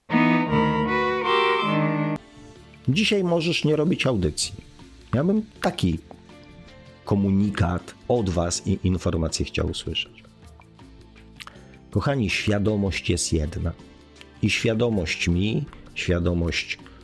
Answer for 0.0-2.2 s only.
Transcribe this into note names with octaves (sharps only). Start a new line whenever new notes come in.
E3 B3 D#4
D2 D#3 A#4 B5
F#4 B4
F#4 G4 A#4 C6 D6 E6
D#3 G#3 D4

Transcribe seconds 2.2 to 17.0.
Dzisiaj możesz nie robić audycji. Ja bym taki komunikat od Was i informację chciał usłyszeć. Kochani, świadomość jest jedna. I świadomość mi, świadomość